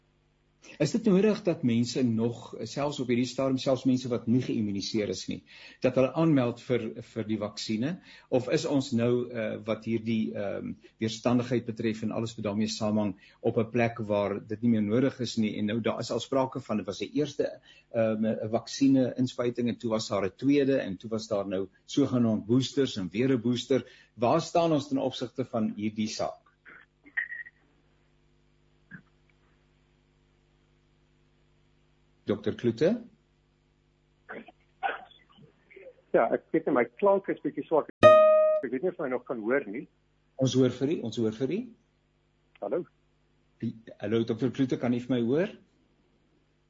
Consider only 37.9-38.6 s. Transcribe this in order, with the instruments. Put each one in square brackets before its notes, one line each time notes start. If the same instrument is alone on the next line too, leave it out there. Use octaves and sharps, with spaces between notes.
[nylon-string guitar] D#5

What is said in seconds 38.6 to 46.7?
Ek weet nie of jy nog kan hoor nie. Ons hoor vir u, ons hoor vir u. Hallo. Hallo Dr Kloete, kan u vir my hoor?